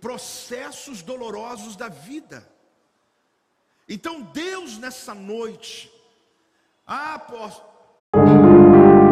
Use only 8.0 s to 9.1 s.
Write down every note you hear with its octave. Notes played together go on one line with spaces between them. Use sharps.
G2 D3 G#3 G#4
F4
G4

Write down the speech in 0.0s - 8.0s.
processos dolorosos da vida. Então Deus nessa noite, ah, apóstolo,